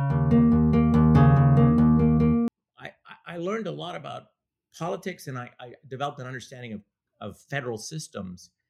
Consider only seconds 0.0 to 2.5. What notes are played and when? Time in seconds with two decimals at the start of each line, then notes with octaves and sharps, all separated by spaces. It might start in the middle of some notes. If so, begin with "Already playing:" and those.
Already playing: C#3
0.10 D#2
0.31 A#3
0.52 D#2
0.73 A#3
0.94 D#2
1.15 C#3
1.36 D#2
1.57 A#3
1.78 D#2
1.99 A#3
2.20 A#3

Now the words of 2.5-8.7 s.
I I learned a lot about politics, and I, I developed an understanding of of federal systems